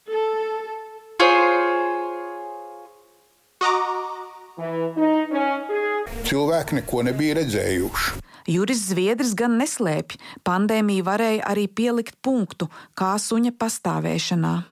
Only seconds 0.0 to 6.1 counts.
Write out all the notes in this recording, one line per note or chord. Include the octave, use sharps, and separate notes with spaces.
A4
F4 G#4 C5 C#5
F#4 D#5 A#5 D6
E3
D#4
C#4
G#4